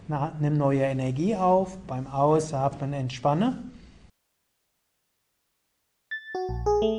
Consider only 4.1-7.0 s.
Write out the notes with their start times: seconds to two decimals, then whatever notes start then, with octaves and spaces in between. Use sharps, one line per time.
6.11 A6
6.35 F#4
6.49 A#1
6.66 G#4
6.82 A3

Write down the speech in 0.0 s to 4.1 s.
nimm neue Energie auf, beim Ausatmen entspanne